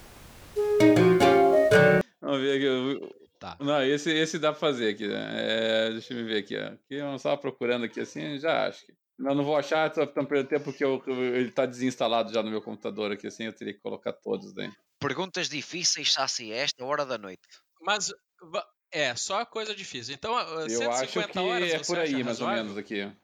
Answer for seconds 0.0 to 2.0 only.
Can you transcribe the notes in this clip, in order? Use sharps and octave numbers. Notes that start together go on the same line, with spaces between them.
G#4
D#4
F3 F#4
C#4 F4 G4 F5
D#5
D3 D#3 F#3 D5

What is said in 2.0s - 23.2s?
Vamos ver aqui. Tá. Não, esse, esse dá pra fazer aqui. Né? É, deixa eu ver aqui. Ó. Aqui eu estava procurando aqui assim, já acho que. Não, não vou achar, só estão perdendo tempo porque eu, ele está desinstalado já no meu computador aqui, assim, eu teria que colocar todos daí. Perguntas difíceis, Sassi, esta hora da noite. Mas é, só coisa difícil. Então, eu acho que é por aí, mais ou menos, aqui.